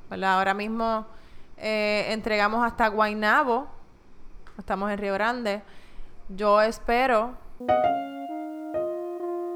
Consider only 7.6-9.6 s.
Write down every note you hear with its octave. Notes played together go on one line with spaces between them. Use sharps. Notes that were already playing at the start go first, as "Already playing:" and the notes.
Already playing: B3
D#5 F#5
C#4 F5
D#4
F4 D#5
F4